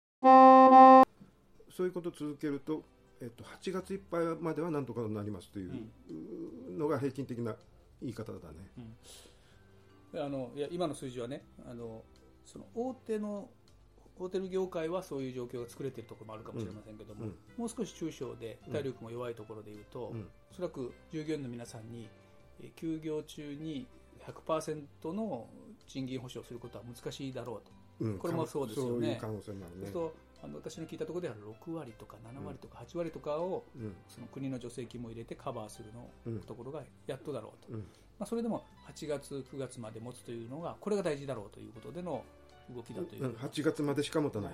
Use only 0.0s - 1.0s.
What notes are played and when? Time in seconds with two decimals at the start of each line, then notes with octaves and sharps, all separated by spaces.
0.24 C4
0.71 C4